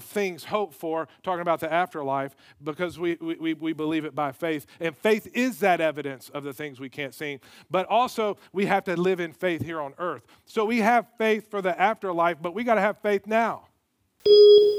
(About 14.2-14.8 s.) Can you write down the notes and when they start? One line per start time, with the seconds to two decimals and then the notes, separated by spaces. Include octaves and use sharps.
14.26 G#4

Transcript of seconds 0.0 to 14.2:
things hoped for, talking about the afterlife, because we, we, we believe it by faith. And faith is that evidence of the things we can't see. But also, we have to live in faith here on earth. So we have faith for the afterlife, but we got to have faith now